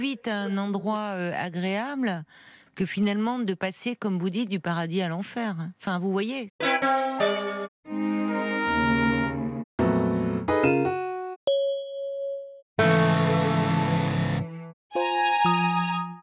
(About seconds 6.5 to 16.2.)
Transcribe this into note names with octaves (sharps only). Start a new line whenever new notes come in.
C4 E4 B4
C4
G3 D5
G#3 C4 D#4
A#4
D#2 C#3
F2 A#2 F#3 A3 B3
D#4 G#4 A4 B4 D#5
C#3 F4 A#4 D#7 E7
F#4
C#5
G#2 C#3 E3 A3
F4 C5 G#5 A#5
F3 D#6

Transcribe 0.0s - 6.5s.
vite à un endroit agréable que finalement de passer, comme vous dites, du paradis à l'enfer. Enfin, vous voyez,